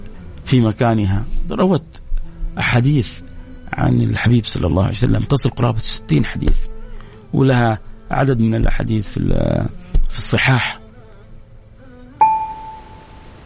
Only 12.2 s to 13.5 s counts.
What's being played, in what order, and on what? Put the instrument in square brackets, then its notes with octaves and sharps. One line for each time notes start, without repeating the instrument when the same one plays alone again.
[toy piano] A5